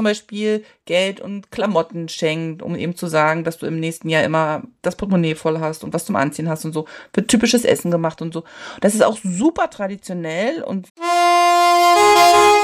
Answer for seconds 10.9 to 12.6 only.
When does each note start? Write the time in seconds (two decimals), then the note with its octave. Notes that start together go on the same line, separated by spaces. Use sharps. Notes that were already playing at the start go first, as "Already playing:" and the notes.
11.00 F4
11.96 G#4
12.15 F4
12.33 G#4